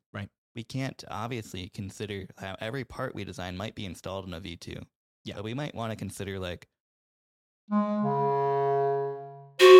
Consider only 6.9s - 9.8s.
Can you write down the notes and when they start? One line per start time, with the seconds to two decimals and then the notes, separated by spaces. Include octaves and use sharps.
7.71 G#3
8.03 C#3
9.60 F#4 C5